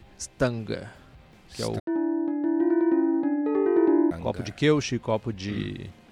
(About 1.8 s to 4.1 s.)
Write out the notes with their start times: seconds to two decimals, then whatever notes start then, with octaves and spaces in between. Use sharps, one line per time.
1.87 E4
1.96 D4
2.28 D4
2.44 E4
2.60 F4
2.70 E4
2.81 E4
2.92 C#4
3.23 D4
3.46 A4
3.55 G4
3.66 F4
3.76 E4
3.87 D4